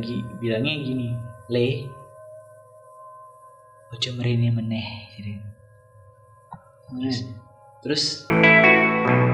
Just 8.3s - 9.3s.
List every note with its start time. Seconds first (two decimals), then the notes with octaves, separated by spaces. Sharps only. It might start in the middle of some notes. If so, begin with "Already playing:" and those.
Already playing: A1 A2 E3
8.43 E4
8.64 F#4
9.05 B1 B2